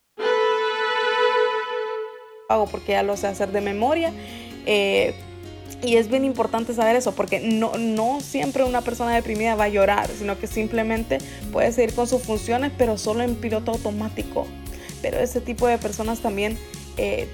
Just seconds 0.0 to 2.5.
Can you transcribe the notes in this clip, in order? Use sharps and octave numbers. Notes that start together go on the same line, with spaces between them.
A4 B4